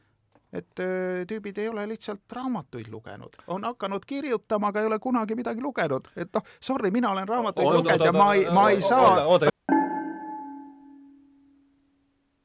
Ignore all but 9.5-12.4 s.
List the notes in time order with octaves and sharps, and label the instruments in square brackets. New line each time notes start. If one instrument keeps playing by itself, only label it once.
[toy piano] C#4 D#4